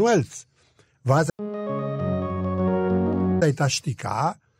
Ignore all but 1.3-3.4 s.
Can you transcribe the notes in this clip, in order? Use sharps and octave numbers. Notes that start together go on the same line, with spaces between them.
G#3
D#5
C#3 C#5
D#5
F#2 D#5
C#5
F#2
C#5
F#3 C#5
A#4
F#2 A#3
D#4
C#4
F#3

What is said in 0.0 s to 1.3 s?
ווילס? ואז